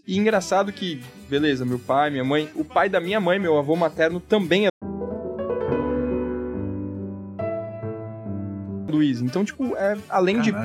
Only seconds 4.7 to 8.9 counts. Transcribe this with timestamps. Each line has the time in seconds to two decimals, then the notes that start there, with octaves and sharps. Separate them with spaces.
4.82 E2 G3 G4
5.01 B4
5.10 A3 A4
5.24 F#3
5.39 C#5
5.50 B4
5.61 A4
5.67 D2 B3 B4
6.11 F#3
6.54 G2
6.96 G3
7.39 A2 E4 E5
7.82 A2
8.26 G2
8.68 G3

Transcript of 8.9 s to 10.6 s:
Luiz. Então, tipo, é, além de Caralho.